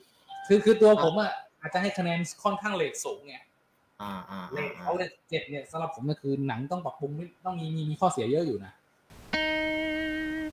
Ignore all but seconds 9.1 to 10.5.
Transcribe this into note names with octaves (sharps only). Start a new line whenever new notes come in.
D#4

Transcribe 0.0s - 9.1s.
คือคือตัวผมอะอาจจะให้คะแนนค่อนข้างเลทสูงไงเลทเขาเนี่ยเจ็ดเนี่ยสำหรับผมก็คือหนังต้องปรับปรุงต้องมีมีมีข้อเสียเยอะอยู่นะ